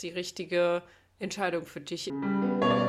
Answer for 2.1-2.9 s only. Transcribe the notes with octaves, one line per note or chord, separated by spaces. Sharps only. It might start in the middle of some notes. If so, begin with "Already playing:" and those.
Already playing: C#3
G3
B3
B2 C#5
D5